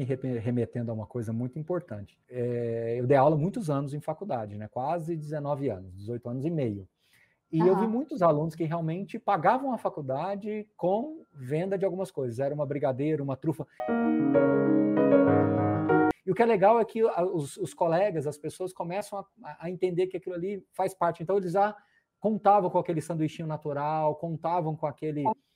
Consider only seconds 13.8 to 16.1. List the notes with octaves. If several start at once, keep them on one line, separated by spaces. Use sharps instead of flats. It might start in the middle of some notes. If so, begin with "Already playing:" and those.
Already playing: D#5 F#5
A#3
D#4
C#3
C#3 A#4 C#5
G#3
D#4
G#3
C#3 B4 D#5
C#3 A#4 C#5
G#2
G#2
G#2
D#3
D#3 F#4 A#4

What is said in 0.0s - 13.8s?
remetendo a uma coisa muito importante. É, eu dei aula muitos anos em faculdade, né? quase 19 anos, 18 anos e meio. E uhum. eu vi muitos alunos que realmente pagavam a faculdade com venda de algumas coisas. Era uma brigadeira, uma trufa.